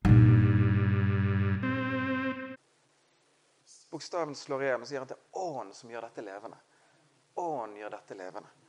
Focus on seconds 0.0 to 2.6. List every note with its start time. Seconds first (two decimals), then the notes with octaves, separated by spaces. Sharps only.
0.05 G2 A#2 D#4
1.63 C4